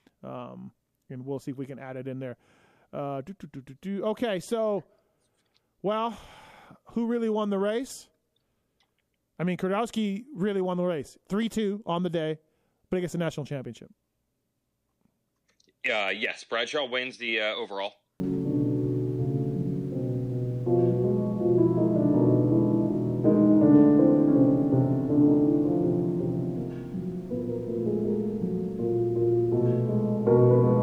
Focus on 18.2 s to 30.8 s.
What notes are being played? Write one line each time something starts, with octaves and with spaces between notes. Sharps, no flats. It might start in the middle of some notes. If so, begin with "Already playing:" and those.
Already playing: C#3 F#3 A3 C#4
B2 D3 D4
B2
C#3 A3 C#4
F#3
B2 C4
B2
B2 F3 F4
F#3 F#4
G#3
B2 F3 F4
E3 E4
D#3 G#3 D#4
D3 D4
B2 D#3 D#4
E3 G#3 E4
B2
D#3 G#3 D#4
D#4
D3 A3 D4
E3 C4
C#4
C3 C4
C3
D3 A3 D4
D#3 D#4
E3
F3 F4
C3
C3
A#3
F#3
A#2 B3 B4
A#3 A#4
A#2 A3 A4
G#3 G#4
G#3 A#3 G#4
F#3
A#2
A#2
B2 A3 A4
G#3
B2 A#3 A#4
B3 B4
G#3